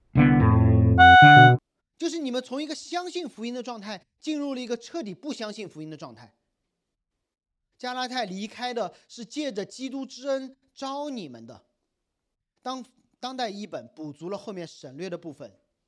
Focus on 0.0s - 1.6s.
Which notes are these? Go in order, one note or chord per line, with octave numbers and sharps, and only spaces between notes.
C2 D3 B3
F2 A2
F2
F#5
D3
B2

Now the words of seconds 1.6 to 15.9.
就是你们从一个相信福音的状态进入了一个彻底不相信福音的状态。加拉太离开的是借着基督之恩招你们的。当当代译本补足了后面省略的部分，